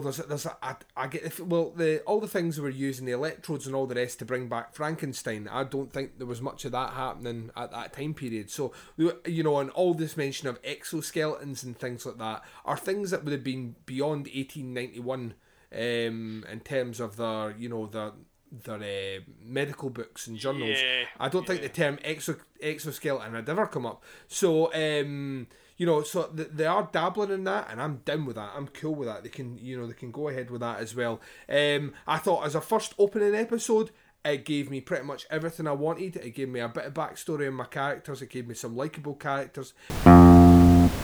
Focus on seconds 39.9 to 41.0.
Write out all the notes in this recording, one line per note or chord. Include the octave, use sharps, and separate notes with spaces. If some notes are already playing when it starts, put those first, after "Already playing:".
F2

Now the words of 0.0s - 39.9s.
There's a, there's a, I, I get if well the all the things we were using the electrodes and all the rest to bring back Frankenstein. I don't think there was much of that happening at that time period. So you know, and all this mention of exoskeletons and things like that are things that would have been beyond 1891 um, in terms of their you know their their uh, medical books and journals. Yeah, I don't think the term exo- exoskeleton had ever come up. So um, you know, so th- they are dabbling in that, and I'm down with that. I'm cool with that. They can you know they can go ahead with that as well. Um, I thought as a first opening episode. It gave me pretty much everything I wanted. It gave me a bit of backstory on my characters. It gave me some likable characters.